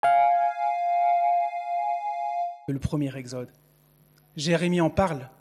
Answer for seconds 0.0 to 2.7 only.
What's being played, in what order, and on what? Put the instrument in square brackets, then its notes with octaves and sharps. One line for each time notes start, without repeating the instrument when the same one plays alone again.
[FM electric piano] F5 G#5